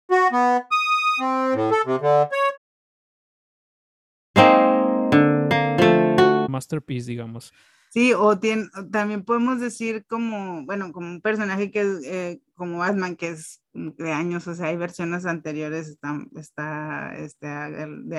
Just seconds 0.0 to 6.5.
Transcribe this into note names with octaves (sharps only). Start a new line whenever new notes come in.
F#4
B3
D#6
C4
A2
A4
C3
D3
C#5
G#3 A#3 C4 D#4
D3
A#3
F3 A3
F#4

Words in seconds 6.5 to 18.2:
masterpiece, digamos. Sí, o tiene, también podemos decir como, bueno, como un personaje que es eh, como Batman, que es de años, o sea, hay versiones anteriores, está, está este, de